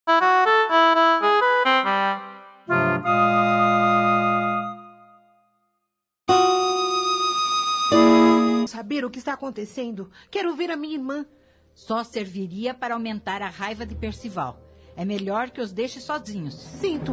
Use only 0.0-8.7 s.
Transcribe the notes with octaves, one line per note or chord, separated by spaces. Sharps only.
E4
F#4
A4
E4
E4
G#4
B4
C4
G3
G2 C3 F3 F#3 A3 F4
A#2 G#3 F5 D#6
F4 F#4 D#6
A#3 E4 G#4 D5